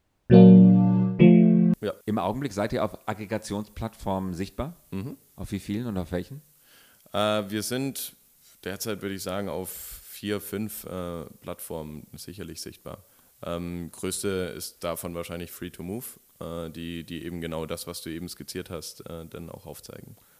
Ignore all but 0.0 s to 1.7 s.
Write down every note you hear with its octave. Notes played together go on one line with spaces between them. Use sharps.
A#2 F#3 A#3 D4
D3 F3 A3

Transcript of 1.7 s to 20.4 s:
Ja. Im Augenblick seid ihr auf Aggregationsplattformen sichtbar? Mhm. Auf wie vielen und auf welchen? Äh, wir sind derzeit, würde ich sagen, auf vier, fünf äh, Plattformen sicherlich sichtbar. Ähm, größte ist davon wahrscheinlich Free to Move, äh, die, die eben genau das, was du eben skizziert hast, äh, dann auch aufzeigen.